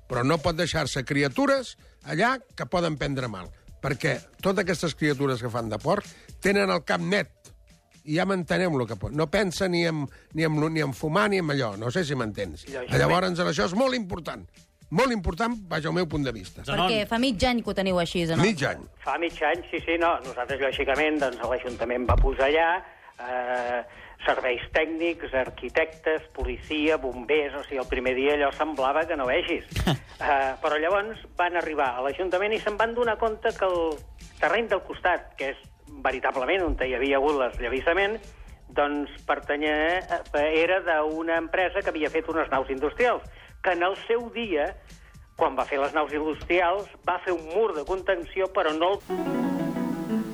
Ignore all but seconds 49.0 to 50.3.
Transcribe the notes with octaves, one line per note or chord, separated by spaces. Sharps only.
F#2 F#4
E4
E3 C#4
B3
F#2 C#4
E3 E4
F#2 B3
E3
A2 A3